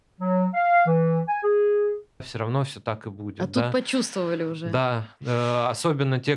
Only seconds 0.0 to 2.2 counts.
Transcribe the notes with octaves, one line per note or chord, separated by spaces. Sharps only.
F#3
F5
E3
G#5
G#4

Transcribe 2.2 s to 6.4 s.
все равно все так и будет. А да. тут почувствовали уже. Да, э, особенно те,